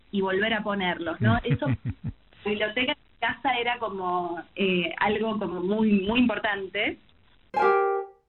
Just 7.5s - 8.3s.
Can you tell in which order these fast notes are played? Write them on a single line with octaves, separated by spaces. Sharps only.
C5 G#5 A#4 G4